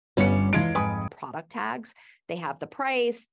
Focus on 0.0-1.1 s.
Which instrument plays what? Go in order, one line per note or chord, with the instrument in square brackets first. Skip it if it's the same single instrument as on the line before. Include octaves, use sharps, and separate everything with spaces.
[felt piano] G1 C#7 [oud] G3 B3 C#4
[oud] E2 G#3 F4 [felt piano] E3 G#6 D7
[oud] F2 G#2 B4 [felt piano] G#5 D#6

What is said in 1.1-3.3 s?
product tags. They have the price,